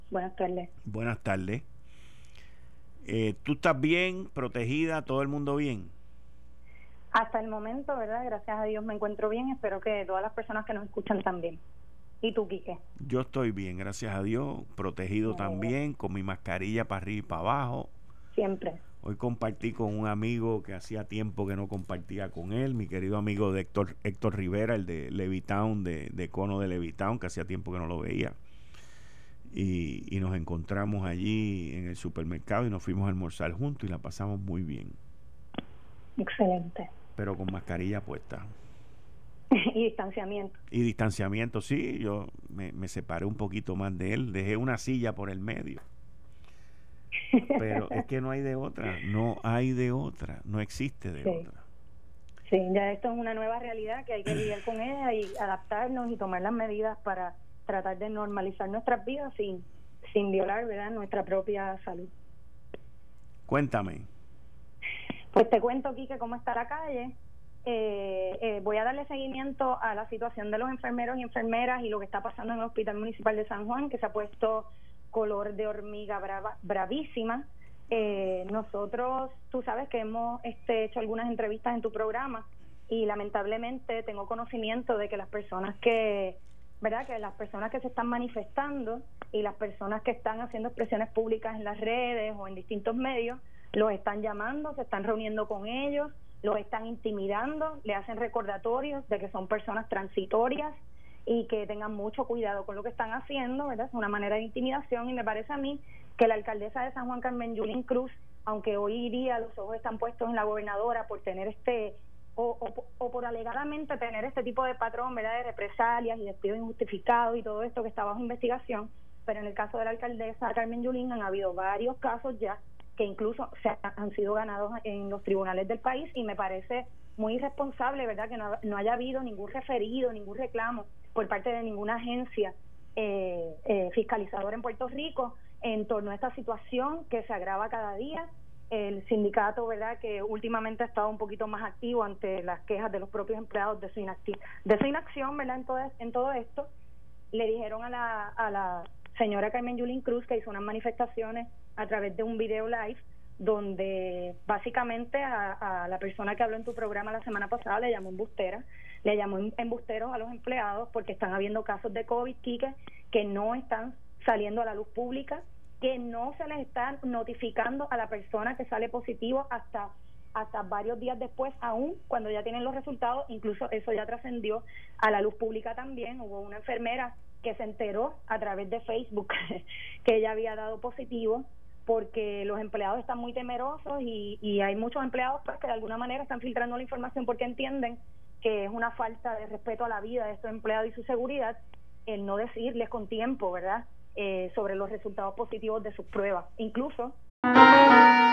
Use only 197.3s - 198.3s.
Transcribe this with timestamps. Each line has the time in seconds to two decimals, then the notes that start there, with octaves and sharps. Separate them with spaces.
197.44 B3
197.55 C4 A#4
197.72 C#4
197.90 B3 A#4